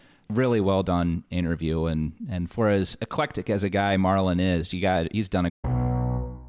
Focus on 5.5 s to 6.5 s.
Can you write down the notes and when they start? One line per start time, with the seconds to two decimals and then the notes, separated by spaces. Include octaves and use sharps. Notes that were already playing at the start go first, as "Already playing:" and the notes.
5.64 B1